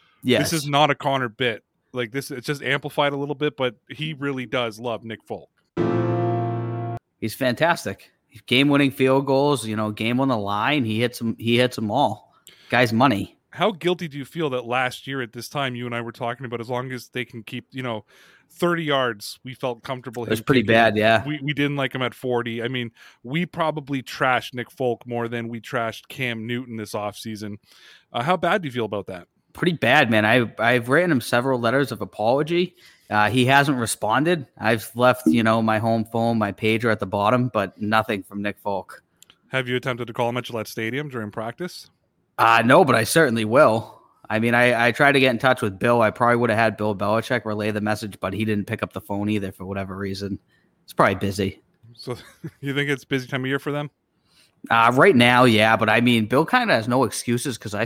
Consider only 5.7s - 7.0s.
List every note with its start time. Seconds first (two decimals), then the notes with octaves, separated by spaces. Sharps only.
5.77 A#2 F3 A3 C4 E4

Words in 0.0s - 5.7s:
Yes. this is not a Connor bit. Like this it's just amplified a little bit, but he really does love Nick Folk.